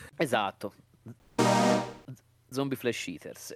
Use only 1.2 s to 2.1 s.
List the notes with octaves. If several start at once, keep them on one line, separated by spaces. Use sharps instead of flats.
B2 G3 A#3 D#4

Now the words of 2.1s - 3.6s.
zombie flash eaters.